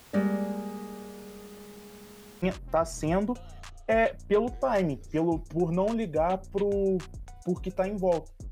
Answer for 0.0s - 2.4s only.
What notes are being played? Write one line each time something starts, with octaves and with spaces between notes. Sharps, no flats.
G3 G#3 A#3 D5